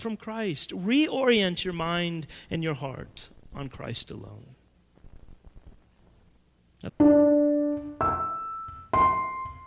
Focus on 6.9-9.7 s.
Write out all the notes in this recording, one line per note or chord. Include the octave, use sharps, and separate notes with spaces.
D4
E6
C6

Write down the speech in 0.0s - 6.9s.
from Christ. Reorient your mind and your heart on Christ alone. Now,